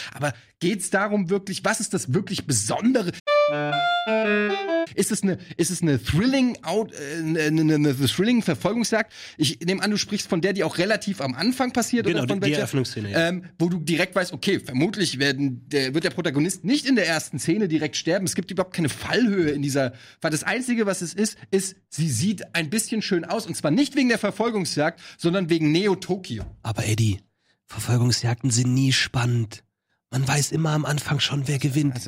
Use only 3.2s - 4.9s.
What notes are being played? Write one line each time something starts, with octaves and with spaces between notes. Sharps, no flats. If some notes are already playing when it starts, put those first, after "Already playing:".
D5
D3
F5
A3
G#3
G4
E4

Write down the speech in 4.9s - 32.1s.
Ist es eine, ist es eine thrilling out, äh, eine, eine, eine thrilling Verfolgungsjagd? Ich nehme an, du sprichst von der, die auch relativ am Anfang passiert Genau, oder von die- die welcher? Eröffnungsszene, ja. ähm, wo du direkt weißt, okay, vermutlich werden, der, wird der Protagonist nicht in der ersten Szene direkt sterben. Es gibt überhaupt keine Fallhöhe in dieser. Weil das Einzige, was es ist, ist, sie sieht ein bisschen schön aus. Und zwar nicht wegen der Verfolgungsjagd, sondern wegen Neo Tokyo. Aber Eddie, Verfolgungsjagden sind nie spannend. Man weiß immer am Anfang schon, wer gewinnt.